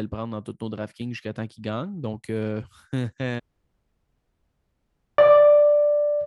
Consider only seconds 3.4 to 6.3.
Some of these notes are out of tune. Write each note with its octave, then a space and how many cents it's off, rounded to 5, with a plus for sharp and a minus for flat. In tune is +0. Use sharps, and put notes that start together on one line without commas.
D5 +5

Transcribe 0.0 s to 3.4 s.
le prendre dans tous nos DraftKings jusqu'à temps qu'il gagne. Donc, euh,